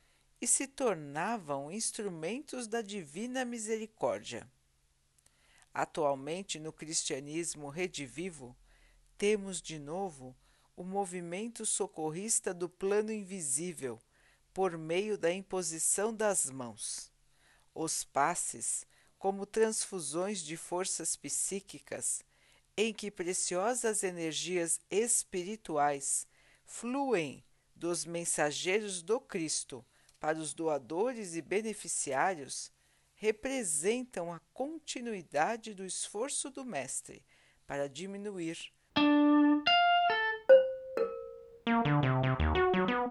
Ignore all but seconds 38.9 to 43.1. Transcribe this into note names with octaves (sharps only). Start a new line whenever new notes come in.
D4
F5
A4
C5
A#4
A#3
D3
C3
C3
D#2
F#4
F#3
B3